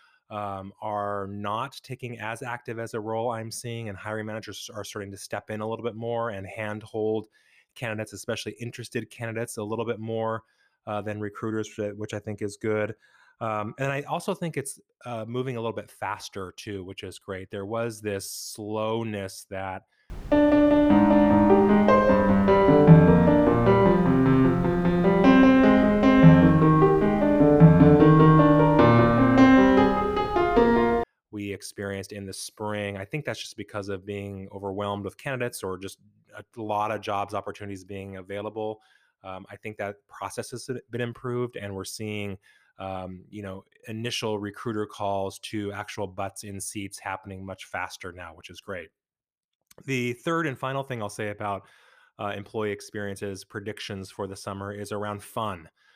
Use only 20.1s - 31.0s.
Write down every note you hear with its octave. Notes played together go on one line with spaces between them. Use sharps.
D4
D4
D4
G#2
D4
G#2
G4
G#3
C5
G2
G2
G3
D3
F2
A#3
D4
A#2
G3
F3
C3
C3
F3
F3
F3
G3
C4
C4
G#3
G#3
C4
F2
D#3
D#3
G4
G#3
D4
D3
F2
D3
D#3
D#3
D4
A#4
A#2
A#2
C4
C4
G3
G#4
G#4
G#4
F4
A#3
F4